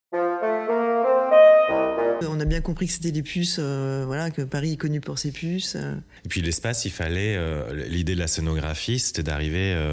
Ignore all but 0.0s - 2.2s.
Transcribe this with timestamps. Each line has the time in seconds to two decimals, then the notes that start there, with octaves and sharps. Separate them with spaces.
0.13 F3
0.41 A3
0.68 A#3
1.03 C4
1.31 D#5
1.68 C2
1.97 A#2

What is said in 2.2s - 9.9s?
On a bien compris que c'était les puces, euh, voilà, que Paris est connu pour ses puces. Euh. Et puis l'espace, il fallait euh, l'idée de la scénographie, c'était d'arriver.